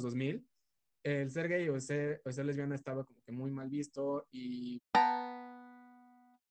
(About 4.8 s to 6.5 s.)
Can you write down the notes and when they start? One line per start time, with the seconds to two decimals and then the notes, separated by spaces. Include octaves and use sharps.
4.95 B3 G5 A5 A#5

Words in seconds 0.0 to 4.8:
2000, el ser gay o ser, o ser lesbiana estaba como que muy mal visto y